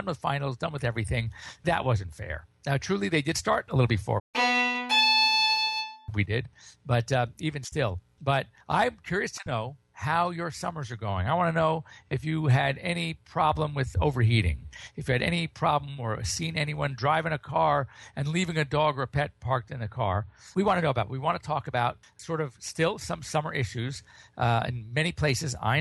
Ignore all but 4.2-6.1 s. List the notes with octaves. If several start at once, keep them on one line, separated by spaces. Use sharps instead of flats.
B3
A5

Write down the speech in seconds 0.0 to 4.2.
with finals, done with everything. That wasn't fair. Now, truly, they did start a little before